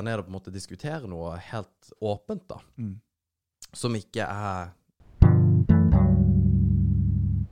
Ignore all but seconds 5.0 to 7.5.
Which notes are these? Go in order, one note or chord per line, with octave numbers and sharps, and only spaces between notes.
G2 B2 D3 F3
F#2 E3 A3
C#2 G2 F#3